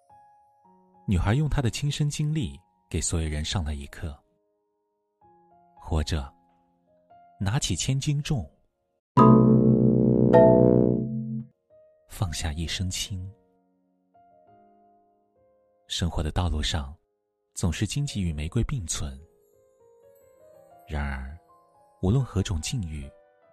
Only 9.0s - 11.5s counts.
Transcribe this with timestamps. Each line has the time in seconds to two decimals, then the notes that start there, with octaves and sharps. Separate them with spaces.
9.17 B1 C3 A3 B5 C6 D#6
10.33 B4 E5 A5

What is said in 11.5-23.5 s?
放下一身轻。生活的道路上，总是荆棘与玫瑰并存。然而，无论何种境遇，